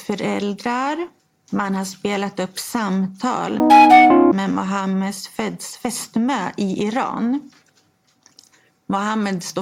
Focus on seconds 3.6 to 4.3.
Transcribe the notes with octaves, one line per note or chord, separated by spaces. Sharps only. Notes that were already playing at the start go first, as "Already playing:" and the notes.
Already playing: B3 D#4
G#5
F#5
C#4 F4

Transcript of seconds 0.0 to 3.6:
föräldrar. Man har spelat upp samtal